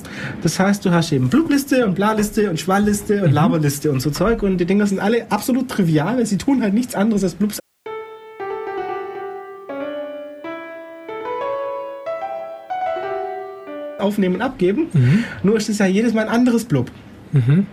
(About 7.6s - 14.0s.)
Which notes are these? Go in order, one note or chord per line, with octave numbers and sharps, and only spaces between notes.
A4
G4
A4
G4
F#4
G4
G4
C#4
D4
E4
A4
A4
B4
C#5
E5
G5
F#5
F#5
E5
F#4
G4
D4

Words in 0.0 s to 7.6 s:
Das heißt, du hast eben Blubliste und Blaliste und Schwallliste und Laberliste und so Zeug und die Dinger sind alle absolut trivial, weil sie tun halt nichts anderes als Blubs